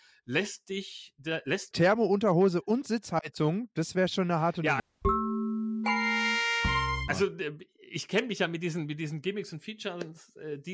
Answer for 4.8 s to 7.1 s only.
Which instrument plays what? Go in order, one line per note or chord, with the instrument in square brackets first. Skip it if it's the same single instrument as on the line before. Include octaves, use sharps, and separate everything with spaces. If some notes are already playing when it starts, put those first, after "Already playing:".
[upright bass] A3 [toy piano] G4 E6
[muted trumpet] A#4 [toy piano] G#5 B5 [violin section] C7
[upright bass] C2 [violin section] C6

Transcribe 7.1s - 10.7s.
also äh, ich kenne mich ja mit diesen, mit diesen Gimmicks und Features, äh, die